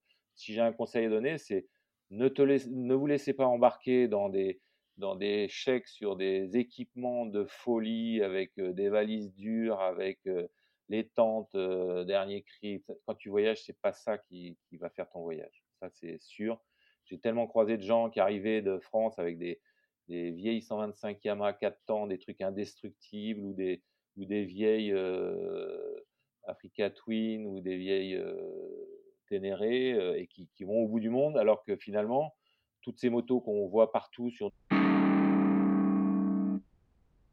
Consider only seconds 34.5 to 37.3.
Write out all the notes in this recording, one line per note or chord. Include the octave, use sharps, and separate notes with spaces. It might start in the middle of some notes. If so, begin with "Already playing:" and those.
G3 A3 C#4 D#4